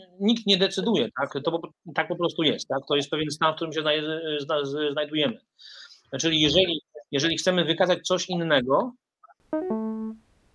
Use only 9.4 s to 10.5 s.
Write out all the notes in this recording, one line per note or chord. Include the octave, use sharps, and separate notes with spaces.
D#4
F#4
A3